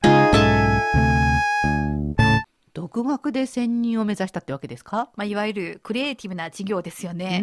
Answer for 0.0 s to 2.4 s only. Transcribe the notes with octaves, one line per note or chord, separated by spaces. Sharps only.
C#3 G#3 D#4 F4 G#4 G#5
B1 G#2 C#4 A4 E5 A5
D2 C3 A3
D2
D#1 A2 C#3 A5